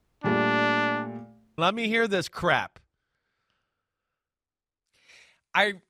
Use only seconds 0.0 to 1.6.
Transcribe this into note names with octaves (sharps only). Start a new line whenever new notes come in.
A#2 G3 A3 D4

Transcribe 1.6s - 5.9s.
Let me hear this crap. I